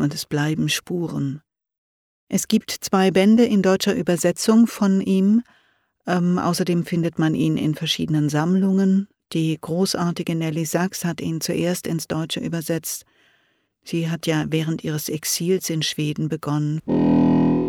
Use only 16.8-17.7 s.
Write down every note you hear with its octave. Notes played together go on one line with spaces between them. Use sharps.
E1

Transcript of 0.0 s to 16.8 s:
und es bleiben Spuren. Es gibt zwei Bände in deutscher Übersetzung von ihm, ähm, außerdem findet man ihn in verschiedenen Sammlungen, die großartige Nelly Sachs hat ihn zuerst ins Deutsche übersetzt. Sie hat ja während ihres Exils in Schweden begonnen,